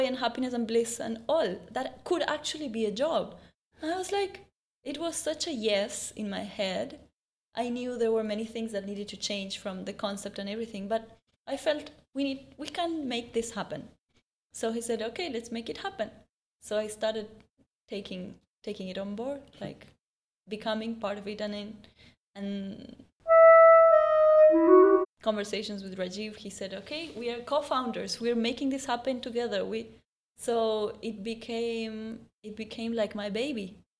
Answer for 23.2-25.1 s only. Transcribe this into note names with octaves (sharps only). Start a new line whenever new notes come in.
E5
D#5
E4
F#4
G4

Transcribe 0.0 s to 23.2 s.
and happiness and bliss and all that could actually be a job. And I was like, it was such a yes in my head. I knew there were many things that needed to change from the concept and everything, but I felt we need we can make this happen. So he said, okay, let's make it happen. So I started taking taking it on board, like becoming part of it, and in and